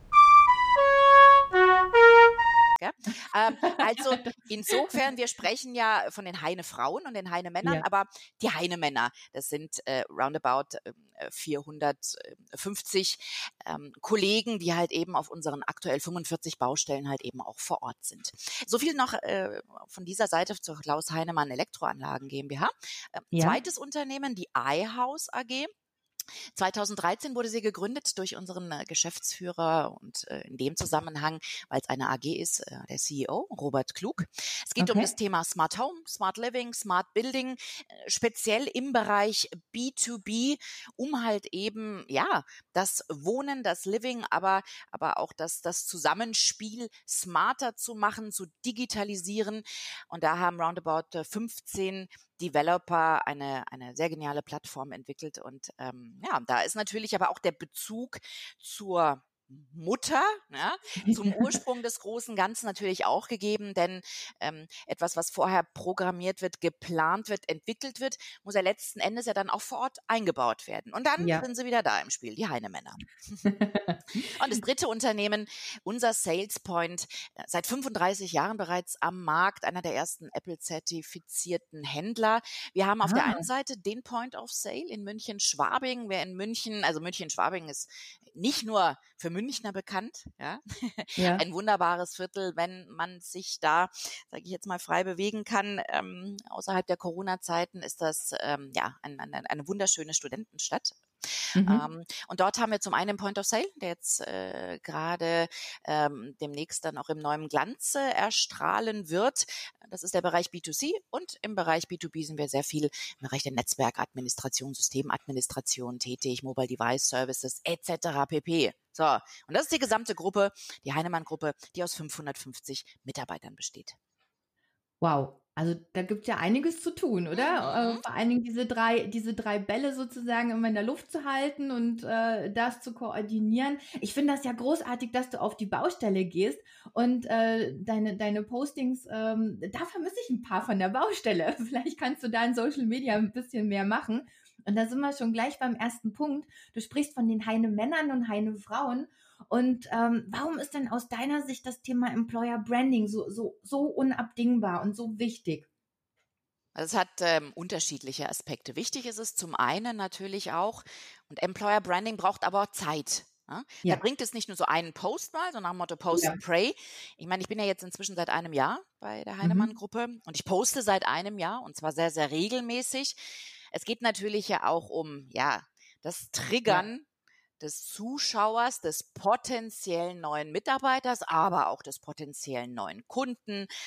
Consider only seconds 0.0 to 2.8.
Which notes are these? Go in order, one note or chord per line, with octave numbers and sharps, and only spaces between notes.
D6
B5
C#5
F#4
A#4
A#5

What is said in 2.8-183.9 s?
Gell? ähm, also insofern, wir sprechen ja von den Heine Frauen und den Heine Männern, ja. aber die Heine Männer, das sind äh, roundabout äh, 450 ähm, Kollegen, die halt eben auf unseren aktuell 45 Baustellen halt eben auch vor Ort sind. So viel noch äh, von dieser Seite zur Klaus Heinemann Elektroanlagen GmbH. Ähm, ja. Zweites Unternehmen, die iHouse AG. 2013 wurde sie gegründet durch unseren äh, Geschäftsführer und äh, in dem Zusammenhang, weil es eine AG ist, äh, der CEO Robert Klug. Es geht okay. um das Thema Smart Home, Smart Living, Smart Building, speziell im Bereich B2B, um halt eben ja das Wohnen, das Living, aber aber auch das das Zusammenspiel smarter zu machen, zu digitalisieren. Und da haben roundabout 15 Developer eine, eine sehr geniale Plattform entwickelt. Und ähm, ja, da ist natürlich aber auch der Bezug zur Mutter, ja, zum Ursprung des großen Ganzen natürlich auch gegeben, denn ähm, etwas, was vorher programmiert wird, geplant wird, entwickelt wird, muss ja letzten Endes ja dann auch vor Ort eingebaut werden. Und dann ja. sind sie wieder da im Spiel, die Heinemänner. Und das dritte Unternehmen, unser SalesPoint, äh, seit 35 Jahren bereits am Markt, einer der ersten Apple-zertifizierten Händler. Wir haben auf ah. der einen Seite den Point of Sale in München-Schwabing. Wer in München, also München-Schwabing ist nicht nur für Münchner bekannt. Ja? ja. Ein wunderbares Viertel, wenn man sich da, sage ich jetzt mal, frei bewegen kann. Ähm, außerhalb der Corona-Zeiten ist das ähm, ja ein, ein, eine wunderschöne Studentenstadt. Mhm. Ähm, und dort haben wir zum einen Point of Sale, der jetzt äh, gerade ähm, demnächst dann auch im neuen Glanze erstrahlen wird. Das ist der Bereich B2C und im Bereich B2B sind wir sehr viel im Bereich der Netzwerkadministration, Systemadministration tätig, Mobile Device Services etc. pp. So, und das ist die gesamte Gruppe, die Heinemann-Gruppe, die aus 550 Mitarbeitern besteht. Wow, also da gibt's ja einiges zu tun, oder? Mhm. Äh, vor allen Dingen diese drei, diese drei Bälle sozusagen immer in der Luft zu halten und äh, das zu koordinieren. Ich finde das ja großartig, dass du auf die Baustelle gehst und äh, deine, deine Postings, ähm, da vermisse ich ein paar von der Baustelle. Vielleicht kannst du da in Social Media ein bisschen mehr machen. Und da sind wir schon gleich beim ersten Punkt. Du sprichst von den Heine Männern und Heine Frauen. Und ähm, warum ist denn aus deiner Sicht das Thema Employer Branding so, so, so unabdingbar und so wichtig? Also es hat ähm, unterschiedliche Aspekte. Wichtig ist es zum einen natürlich auch, und Employer Branding braucht aber auch Zeit. Ja? ja. Da bringt es nicht nur so einen Post mal, so nach dem Motto Post ja. and Pray. Ich meine, ich bin ja jetzt inzwischen seit einem Jahr bei der Heinemann-Gruppe mhm. und ich poste seit einem Jahr und zwar sehr, sehr regelmäßig. Es geht natürlich ja auch um, ja, das Triggern des Zuschauers, des potenziellen neuen Mitarbeiters, aber auch des potenziellen neuen Kunden,